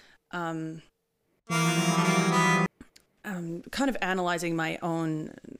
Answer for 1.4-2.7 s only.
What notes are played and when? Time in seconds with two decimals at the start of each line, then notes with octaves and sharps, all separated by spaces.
1.50 E3 A#3
1.64 F3
1.76 F#3
1.90 G3
1.97 A3
2.03 F#3 A#3
2.17 F3
2.31 F#3 B3
2.45 G3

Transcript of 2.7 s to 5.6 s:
um, kind of analyzing my own